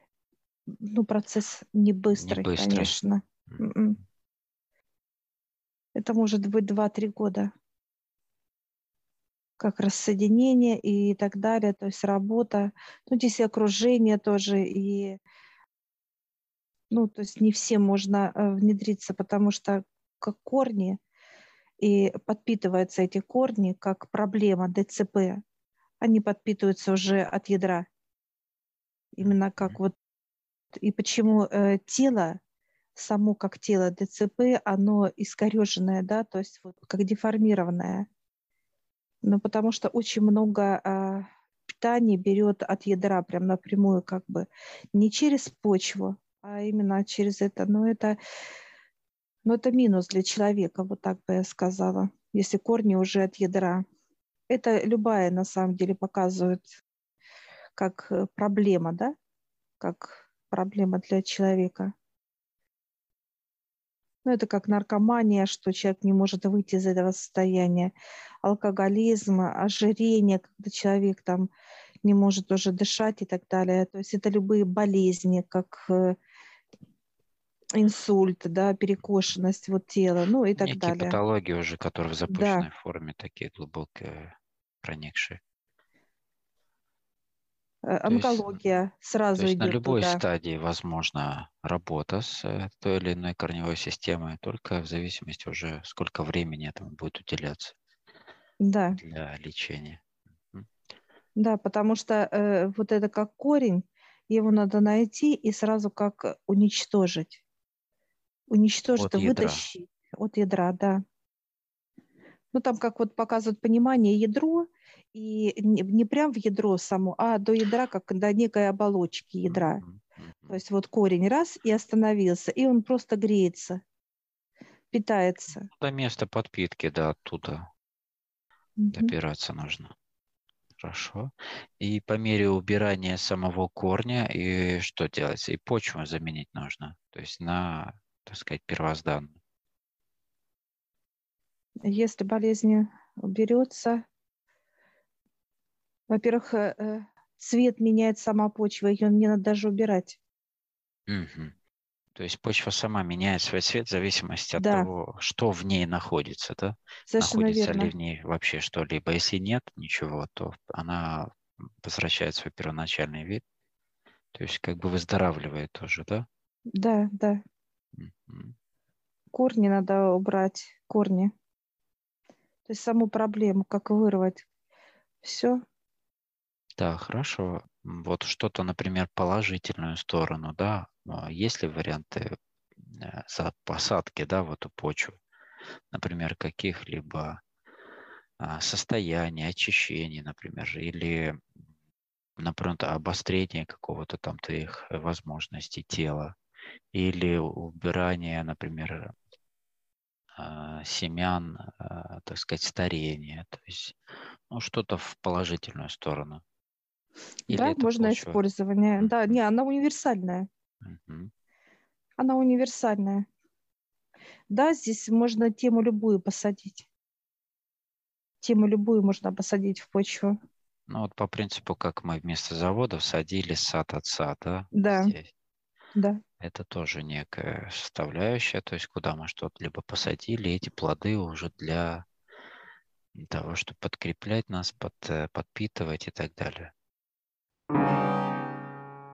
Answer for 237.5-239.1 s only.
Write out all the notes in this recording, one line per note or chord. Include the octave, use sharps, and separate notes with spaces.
D3
C#3 G3 B3 D#4 G4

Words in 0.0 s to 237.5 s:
Ну, процесс не быстрый, быстрый. конечно. М-м. Это может быть 2-3 года. Как рассоединение и так далее, то есть работа. Ну, здесь и окружение тоже, и ну, то есть не всем можно э, внедриться, потому что как корни, и подпитываются эти корни как проблема ДЦП, они подпитываются уже от ядра. Именно как вот и почему э, тело, само как тело ДЦП, оно искореженное, да, то есть вот как деформированное. Ну, потому что очень много э, питания берет от ядра прям напрямую, как бы не через почву, а именно через это. Но это, но это минус для человека, вот так бы я сказала, если корни уже от ядра. Это любая, на самом деле, показывает как э, проблема, да, как проблема для человека. Ну, это как наркомания, что человек не может выйти из этого состояния, алкоголизм, ожирение, когда человек там не может уже дышать и так далее. То есть это любые болезни, как э, инсульт, да, перекошенность вот тела, ну и так Некие далее. патологии уже, которые в запущенной форме, такие глубоко проникшие. Э, То есть- Онкология сразу То есть на идет любой туда. стадии возможна работа с э, той или иной корневой системой, только в зависимости уже, сколько времени этому будет уделяться Да. для лечения. Да, потому что э, вот это как корень, его надо найти и сразу как уничтожить. Уничтожить, От ядра. вытащить от ядра, да. Ну, там как вот показывают понимание ядро, и не, не прям в ядро само, а до ядра, как до некой оболочки ядра. То есть вот корень раз и остановился, и он просто греется, питается. До места подпитки, да, оттуда Мгм. добираться нужно. Хорошо. И по мере убирания самого корня, и что делается? И почву заменить нужно. То есть на, так сказать, первозданную. Если болезнь уберется, во-первых, э, э, цвет меняет сама почва, ее не надо даже убирать. Мгм. То есть почва сама меняет свой цвет в зависимости от Да. того, что в ней находится, да? Совершенно находится верно. ли в ней вообще что-либо. Если нет ничего, то она возвращает свой первоначальный вид. То есть как бы выздоравливает тоже, да? Да, да. Мгм. Корни надо убрать, корни. То есть саму проблему, как вырвать. Все. Да, хорошо. Вот что-то, например, положительную сторону, да? А Есть ли варианты э, посадки, да, в эту почву? Например, каких-либо а, состояний, очищений, например, или, например, обострения какого-то там твоих возможностей тела, или убирание, например, э, семян, так сказать, старения, то есть ну, что-то в положительную сторону. Или да, можно почва? использование. Mm-hmm. Да, не, она универсальная. Mm-hmm. Она универсальная. Да, здесь можно тему любую посадить. Тему любую можно посадить в почву. Ну вот по принципу, как мы вместо заводов садили сад отца, да? Да. Здесь. Да. Это тоже некая составляющая, то есть куда мы что-то либо посадили, эти плоды уже для того, чтобы подкреплять нас, под, э, подпитывать и так далее.